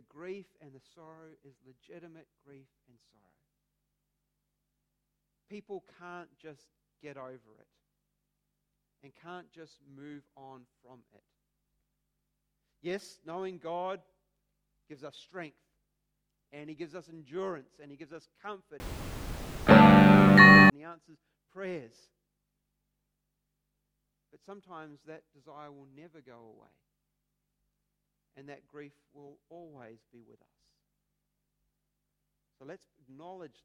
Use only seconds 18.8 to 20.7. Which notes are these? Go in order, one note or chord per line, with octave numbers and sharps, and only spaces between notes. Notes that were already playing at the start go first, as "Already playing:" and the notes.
D2 G2 C#5 A5
C#6 A6 A#6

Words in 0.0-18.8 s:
grief and the sorrow is legitimate grief and sorrow. People can't just get over it and can't just move on from it. Yes, knowing God gives us strength and He gives us endurance and He gives us comfort